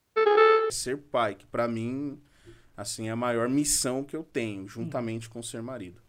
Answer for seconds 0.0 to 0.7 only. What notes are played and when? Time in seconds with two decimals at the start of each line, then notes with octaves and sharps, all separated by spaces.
0.16 A4
0.26 G#4
0.37 A4